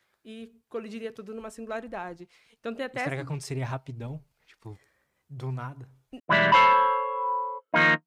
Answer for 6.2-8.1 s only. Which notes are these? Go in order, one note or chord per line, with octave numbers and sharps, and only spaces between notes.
B1 E3 G3 G#3 D5 E5
A4 A#4 C5 C#5 A5 B5
D#3 F3 A#3 D#4